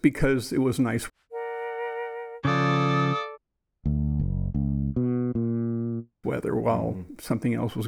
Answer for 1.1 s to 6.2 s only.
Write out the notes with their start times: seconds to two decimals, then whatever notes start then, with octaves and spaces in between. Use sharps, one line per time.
1.32 A#4 D5 F#5
2.45 C#3 F3 A4 D5 F5 D#6
3.86 D2
4.19 F#1
4.54 C#2
4.96 B2
5.35 A#2